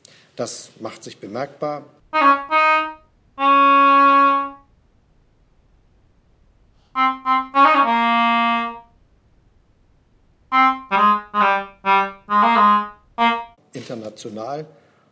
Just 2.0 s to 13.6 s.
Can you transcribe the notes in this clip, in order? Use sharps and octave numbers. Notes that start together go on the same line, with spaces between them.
D#4
C#4
D#4
C#4
C4
C4
C#4
D#4
C#4
A#3
C4
G3
G#3
G#3
G3
G3
G#3
A#3
G#3
A#3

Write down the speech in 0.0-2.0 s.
Das macht sich bemerkbar